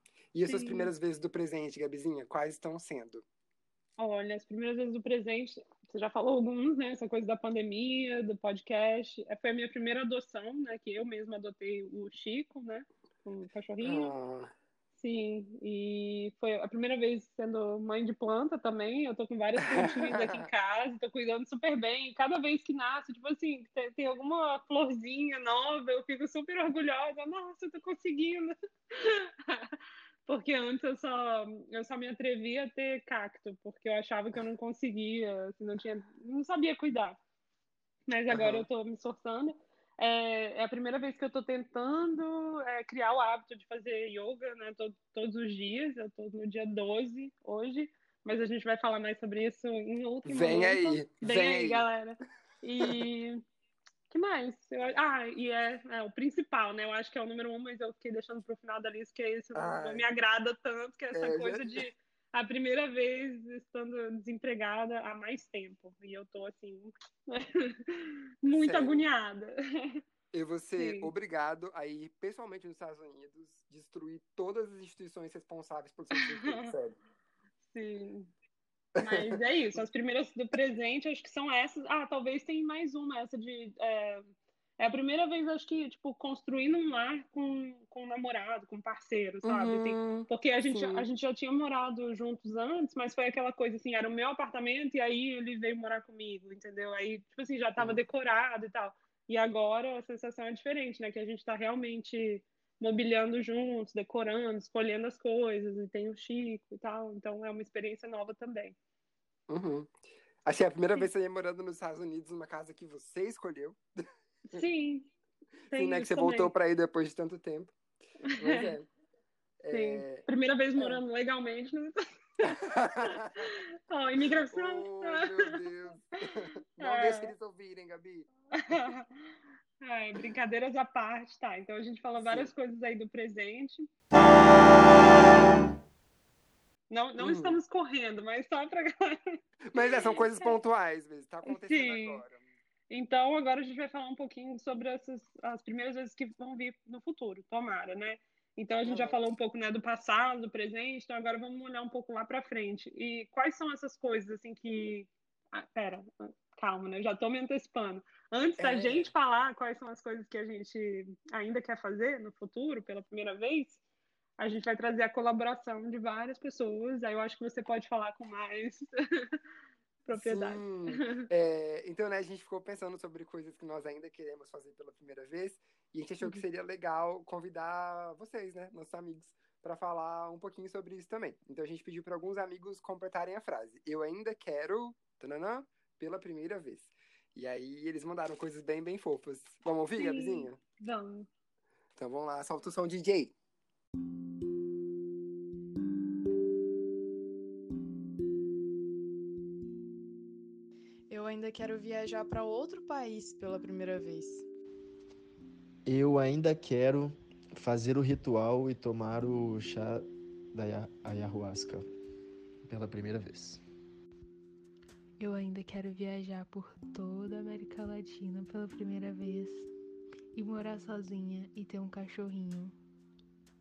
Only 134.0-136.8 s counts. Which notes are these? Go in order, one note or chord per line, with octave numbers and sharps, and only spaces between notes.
D2 E3 G3 D4 F#4 F5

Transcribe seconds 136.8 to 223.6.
Não, não Uhum. estamos correndo, mas só pra Mas é, são coisas pontuais mesmo. Tá acontecendo Sim. agora. Então, agora a gente vai falar um pouquinho sobre essas as primeiras vezes que vão vir no futuro, tomara, né? Então a gente já Uhum. falou um pouco, né, do passado, do presente, então agora vamos olhar um pouco lá pra frente. E quais são essas coisas assim que ah, pera, calma, né? Já tô me antecipando. Antes da É. gente falar quais são as coisas que a gente ainda quer fazer no futuro, pela primeira vez, a gente vai trazer a colaboração de várias pessoas. Aí eu acho que você pode falar com mais propriedade. É, então, né, a gente ficou pensando sobre coisas que nós ainda queremos fazer pela primeira vez e a gente achou que Uhum. seria legal convidar vocês, né, nossos amigos, para falar um pouquinho sobre isso também. Então a gente pediu para alguns amigos completarem a frase. Eu ainda quero, tananã, pela primeira vez. E aí eles mandaram coisas bem, bem fofas. Vamos ouvir, Sim. Gabizinha? Vamos. Então vamos lá, solta o som DJ. Eu ainda quero viajar para outro país pela primeira vez. Eu ainda quero fazer o ritual e tomar o chá da ya- ayahuasca pela primeira vez. Eu ainda quero viajar por toda a América Latina pela primeira vez e morar sozinha e ter um cachorrinho